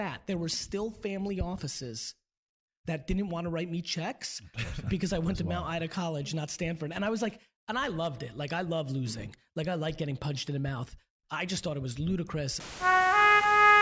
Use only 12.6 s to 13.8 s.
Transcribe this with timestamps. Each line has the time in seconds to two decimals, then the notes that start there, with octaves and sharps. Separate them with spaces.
12.83 F#4
13.13 G#4
13.42 G#4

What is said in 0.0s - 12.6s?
that, there were still family offices that didn't want to write me checks because I went to Mount Ida College, not Stanford. And I was like, and I loved it. Like, I love losing. Like, I like getting punched in the mouth. I just thought it was ludicrous.